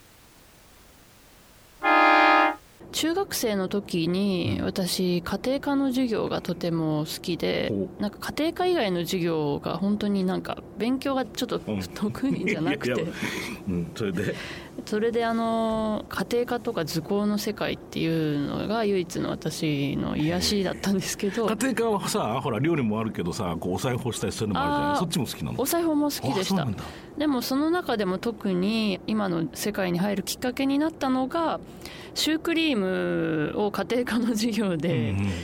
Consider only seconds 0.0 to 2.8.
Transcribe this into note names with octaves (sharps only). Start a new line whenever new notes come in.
D4 D#4 F4 G#4 G5